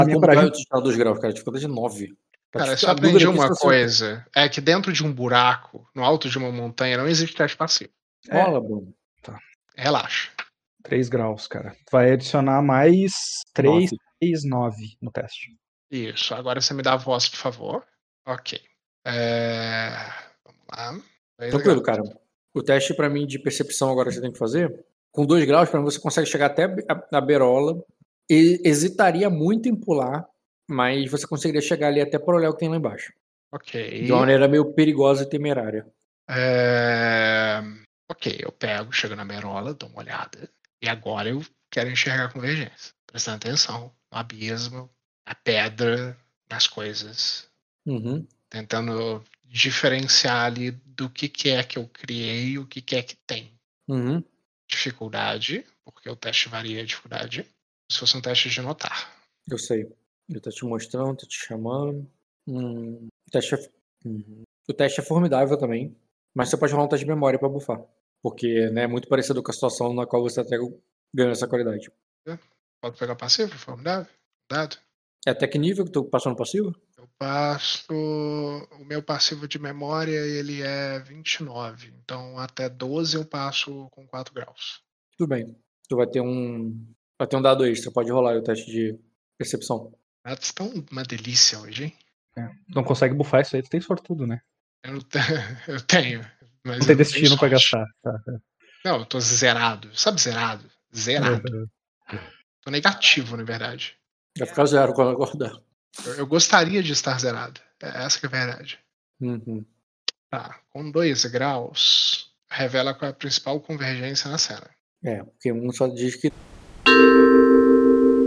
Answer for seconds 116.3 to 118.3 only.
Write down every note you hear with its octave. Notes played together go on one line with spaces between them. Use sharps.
C4 E4 G4 A4 A#4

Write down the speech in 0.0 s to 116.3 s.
a minha coragem. de tirar dois graus, cara. Dificuldade 9. Cara, eu só aprendi uma coisa. É que dentro de um buraco, no alto de uma montanha, não existe teste passivo. É. Rola, Bruno. Relaxa. 3 graus, cara. Vai adicionar mais 3, Nove. 6, 9 no teste. Isso. Agora você me dá a voz, por favor. Ok. É... Vamos lá. Tranquilo, cara. O teste pra mim de percepção agora que você tem que fazer. Com 2 graus, pra mim, você consegue chegar até a, a berola. E hesitaria muito em pular, mas você conseguiria chegar ali até para olhar o que tem lá embaixo. Ok. De uma maneira meio perigosa e temerária. É, Ok, eu pego, chego na merola, dou uma olhada. E agora eu quero enxergar a convergência. Prestando atenção no abismo, na pedra, nas coisas. Uhum. Tentando diferenciar ali do que, que é que eu criei e o que, que é que tem. Uhum. Dificuldade, porque o teste varia a dificuldade. Se fosse um teste de notar. Eu sei. Ele tá te mostrando, tá te chamando. Hum, o, teste é... Uhum. o teste é formidável também. Mas você pode rolar um teste de memória pra bufar. Porque né, é muito parecido com a situação na qual você até ganhou essa qualidade. Pode pegar passivo, formidável? Dado. É até que nível que tu passou no passivo? Eu passo. O meu passivo de memória ele é 29. Então até 12 eu passo com 4 graus. Tudo bem. Tu vai ter um. Vai ter um dado extra. Pode rolar o teste de percepção. Dados estão uma delícia hoje, hein? Não consegue bufar isso aí, tu tem sortudo, né? Eu, eu tenho. Mas Não tem eu destino pra sorte. gastar. Tá. Não, eu tô zerado. Sabe zerado? Zerado. Uhum. Tô negativo, na verdade. Vai ficar zero quando acordar. Eu, eu gostaria de estar zerado. É essa que é a verdade. Uhum. Tá, com 2 graus, Revela qual é a principal convergência na cena. É, porque um só diz que